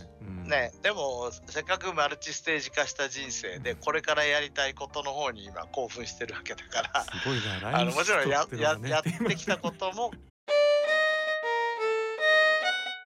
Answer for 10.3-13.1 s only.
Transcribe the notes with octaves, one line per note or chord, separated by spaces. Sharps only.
D5
D#5
A#4
A4
D#5
F#5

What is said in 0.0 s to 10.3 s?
でもせっかくマルチステージ化した人生でこれからやりたいことの方に今興奮してるわけだから。すごいな。あのもちろんやややってききたことも